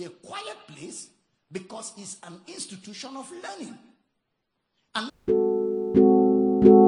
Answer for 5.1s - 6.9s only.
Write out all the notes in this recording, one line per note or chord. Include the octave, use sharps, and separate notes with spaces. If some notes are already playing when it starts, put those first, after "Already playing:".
G#3 C4 F#4 A4
G#3 C4 F#4 A4
G#3 C4 F#4 A4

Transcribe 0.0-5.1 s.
be a quiet place because it's an institution of learning. And